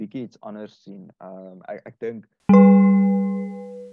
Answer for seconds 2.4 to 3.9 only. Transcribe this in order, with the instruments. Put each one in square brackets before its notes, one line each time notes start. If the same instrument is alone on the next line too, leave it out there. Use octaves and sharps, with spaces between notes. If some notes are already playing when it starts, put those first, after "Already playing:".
[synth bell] G3 B4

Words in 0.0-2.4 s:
bietjie iets anders sien. Ehm um, ek ek dink